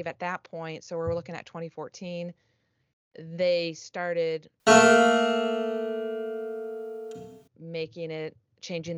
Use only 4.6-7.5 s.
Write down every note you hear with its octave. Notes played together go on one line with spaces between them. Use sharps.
A3 A#3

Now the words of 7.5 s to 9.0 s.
making it changing